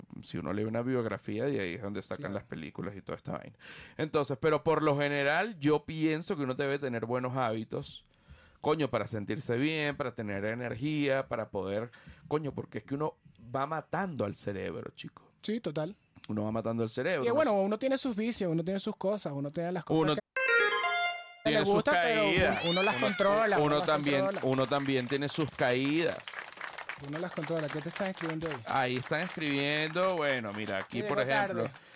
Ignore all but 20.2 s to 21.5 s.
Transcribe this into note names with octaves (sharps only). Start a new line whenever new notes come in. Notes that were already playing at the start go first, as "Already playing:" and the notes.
C5
A#4
G#4
C6
F5